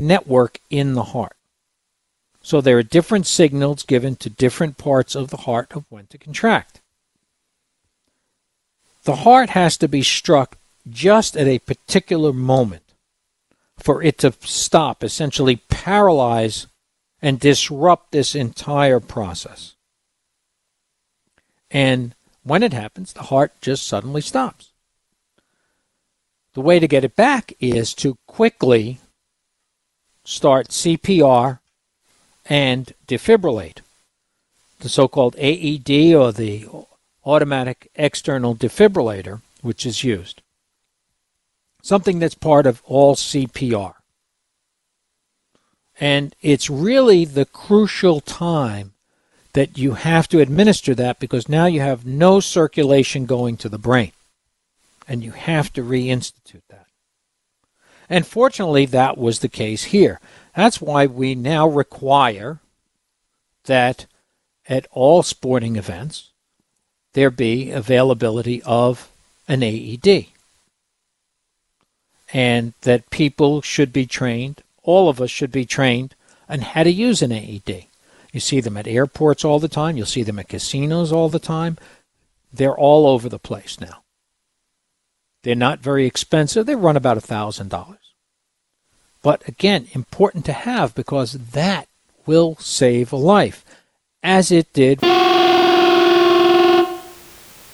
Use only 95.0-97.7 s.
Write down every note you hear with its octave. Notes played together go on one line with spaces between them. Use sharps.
F4 F#4